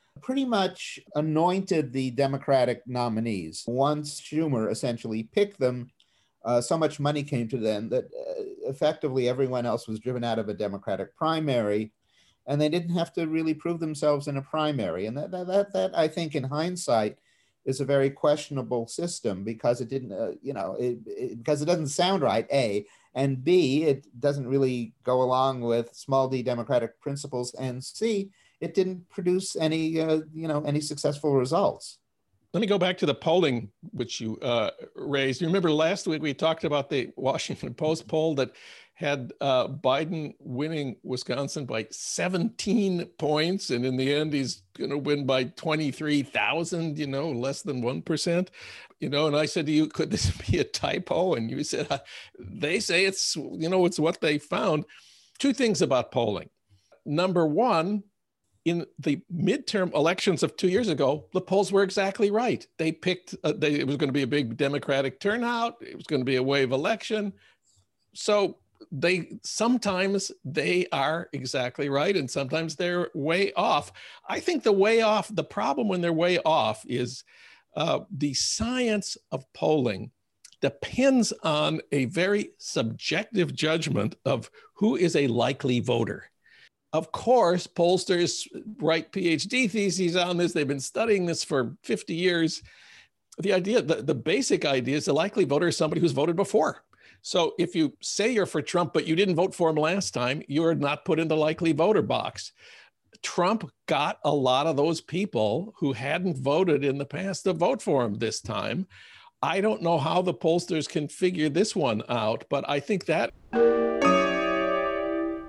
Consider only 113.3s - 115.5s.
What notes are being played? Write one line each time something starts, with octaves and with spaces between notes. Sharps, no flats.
A#3 E4 G4 A#4 D5
F#3 C#4 C#5 D#6